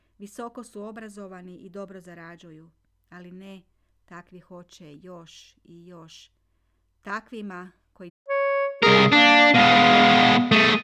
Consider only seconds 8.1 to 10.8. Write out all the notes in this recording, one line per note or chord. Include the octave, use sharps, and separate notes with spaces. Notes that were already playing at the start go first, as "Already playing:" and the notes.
C#5
C2 G#4 A#4
A#3 D4
B2 G#3 F5
A3 G#4 D#6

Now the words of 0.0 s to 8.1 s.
visoko su obrazovani i dobro zarađuju. Ali ne, takvi hoće još i još. Takvima koji